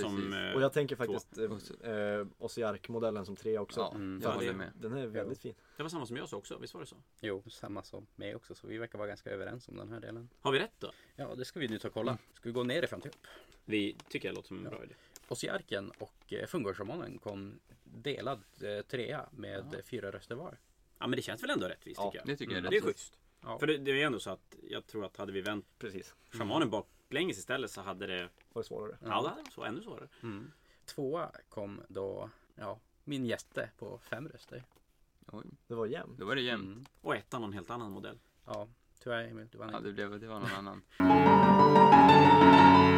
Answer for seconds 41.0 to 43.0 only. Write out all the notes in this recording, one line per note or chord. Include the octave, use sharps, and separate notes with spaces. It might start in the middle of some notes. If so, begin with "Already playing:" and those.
Already playing: F#2
D3 G#5
G3 A#5
G3 A#5
D3 B5
G3 A#5
F#2 G#5
D3 A5
D3 A#5
F#2 A#5
A5
F#2 A#5
D3 B5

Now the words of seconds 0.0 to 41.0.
som eh, Och jag tänker faktiskt så- eh, eh, Osiark-modellen som tre också. Ja, Mm. jag Ja, håller det- med. Den är väldigt fin. Det var samma som jag sa också, visst var det så? Jo, samma som mig också. Så vi verkar vara ganska överens om den här delen. Har vi rätt då? Ja, det ska vi nu ta och kolla. Ska vi gå nerifrån till upp? Vi tycker jag låter som en bra idé. Ossiarken och eh, Fungorshamanen kom delad trea med eh, fyra röster var. Ja men det känns väl ändå rättvist Ja, tycker jag. Det tycker jag är Det är schysst. Ja. För det, det är ändå så att jag tror att hade vi vänt Precis. shamanen baklänges istället så hade det, Var det svårare? ja, det hade varit så, ännu svårare. Mm. Tvåa kom då, ja, min gäste på fem röster. Oj, Det var jämnt. då var det jämnt. Mm. Och ettan någon helt annan modell. Ja, tyvärr Emil, du vann Ja, inte. det, blev, det var någon annan.